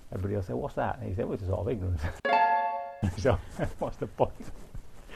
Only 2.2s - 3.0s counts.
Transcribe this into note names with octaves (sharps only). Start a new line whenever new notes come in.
C#5 F5 A5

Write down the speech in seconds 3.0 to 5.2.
so what's the point?